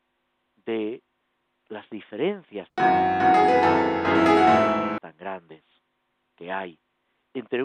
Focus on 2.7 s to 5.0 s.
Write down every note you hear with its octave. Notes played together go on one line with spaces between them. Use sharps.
G#1 F#2 E3 F#4
G#1 F#2 E3 F#4
G#4
B4
G#1 F#2 E3 A4
G#1 F#2 E3 G#4
E4
G#4
F#4
A1 G#2 E3 A3 E4